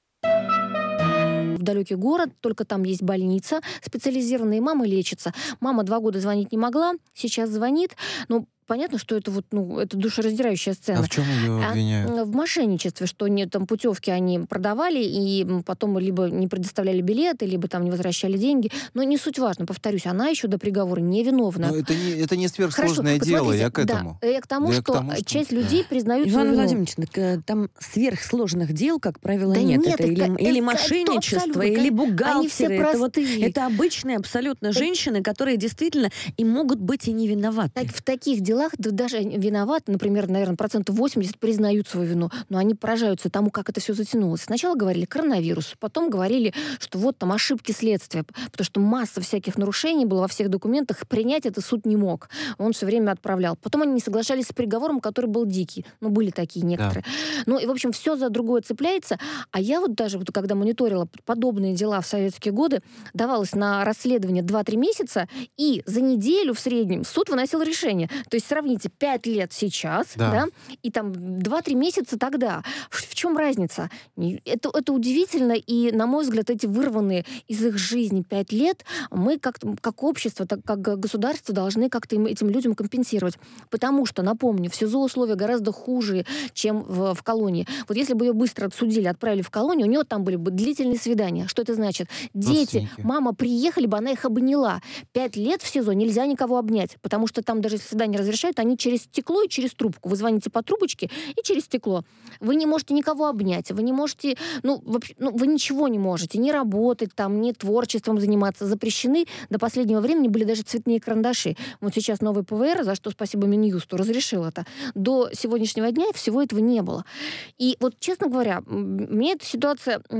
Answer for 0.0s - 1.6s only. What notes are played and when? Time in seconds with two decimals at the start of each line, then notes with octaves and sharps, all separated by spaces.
0.23 A#2 G3 B3 E5
0.49 E5
0.74 D#5
0.98 E3 A#3 E4 D#5